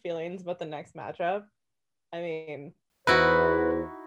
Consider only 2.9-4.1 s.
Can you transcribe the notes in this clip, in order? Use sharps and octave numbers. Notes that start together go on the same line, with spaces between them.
E2 D#4 E4 F#4 B4 C5